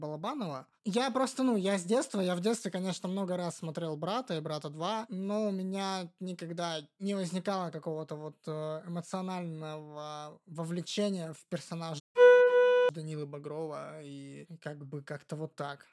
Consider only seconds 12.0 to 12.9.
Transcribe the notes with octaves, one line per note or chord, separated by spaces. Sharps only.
B4
B4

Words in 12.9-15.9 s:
Данилы Багрова и как бы как-то вот так.